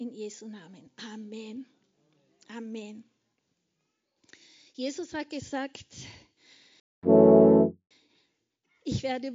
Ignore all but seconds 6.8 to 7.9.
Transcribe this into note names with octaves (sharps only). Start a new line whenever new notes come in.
F#2 E3 A3 C#4